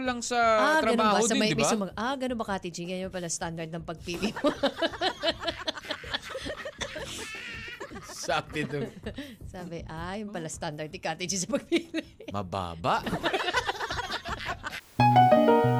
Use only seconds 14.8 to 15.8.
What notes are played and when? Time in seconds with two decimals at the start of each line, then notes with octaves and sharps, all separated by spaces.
14.99 B2 G#5
15.16 F#5
15.31 A#3 D4 D#5
15.48 A#4
15.64 B2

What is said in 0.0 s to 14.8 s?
lang sa ah, ganun trabaho ba? Sa din, di ba? sumag- ah, ganun ba, Kati G? Ganyan pala standard ng pagpili mo. Sakit to. Sabi, ah, yun pala standard ni Kati G sa pagpili. Mababa.